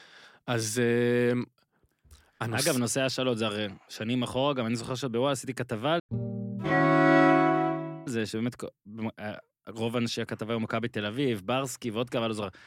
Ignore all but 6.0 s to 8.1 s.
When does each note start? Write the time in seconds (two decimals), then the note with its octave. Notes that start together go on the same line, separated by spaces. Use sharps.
6.11 A#2 G3
6.65 D#3 C#4 E4 F#4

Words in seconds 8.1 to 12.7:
זה, שבאמת אה, רוב אנשי הכתבה היו מכבי תל אביב, ברסקי ועוד כמה, לא זוכר.